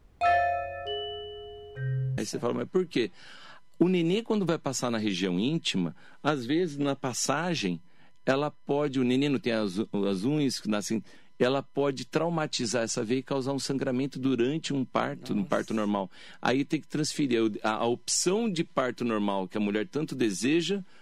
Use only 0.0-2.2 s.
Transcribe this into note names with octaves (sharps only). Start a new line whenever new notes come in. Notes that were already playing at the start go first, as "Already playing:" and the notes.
F2 C5 C#5 E5 F5 E6 A6 D#7
G#4 F#7
C3 G6 A#6